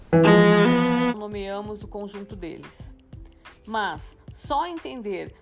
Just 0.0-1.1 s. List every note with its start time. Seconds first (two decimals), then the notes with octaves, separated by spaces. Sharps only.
0.13 E3
0.24 F3 G#3
0.65 B3